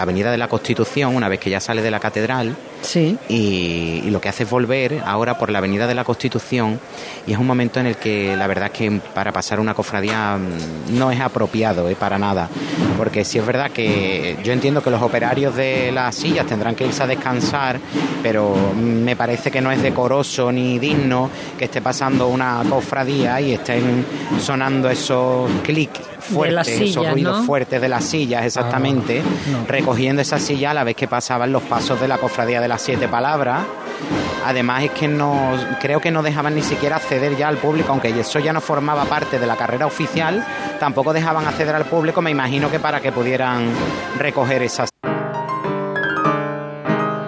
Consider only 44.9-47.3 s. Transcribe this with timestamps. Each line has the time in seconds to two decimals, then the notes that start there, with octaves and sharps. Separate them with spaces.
45.03 C3 D#3 G#3
45.34 A#5
45.49 C6
45.64 D3 G3
45.96 G#6
46.03 G6
46.09 F6
46.17 D#6
46.25 D3 G#3 D6
46.85 C3 D#3 G#3
46.99 D#6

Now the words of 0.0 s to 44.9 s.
Avenida de la Constitución, una vez que ya sale de la catedral, Sí. y, lo que hace es volver ahora por la Avenida de la Constitución y es un momento en el que la verdad es que para pasar una cofradía mm, no es apropiado eh, para nada porque sí es verdad que yo entiendo que los operarios de las sillas tendrán que irse a descansar pero mm, me parece que no es decoroso ni digno que esté pasando una cofradía y estén sonando esos clics fuertes, esos ruidos ¿no? fuertes de las sillas exactamente no. recogiendo esa silla a la vez que pasaban los pasos de la cofradía de las siete palabras. Además es que no creo que no dejaban ni siquiera acceder ya al público, aunque eso ya no formaba parte de la carrera oficial, tampoco dejaban acceder al público, me imagino que para que pudieran recoger esas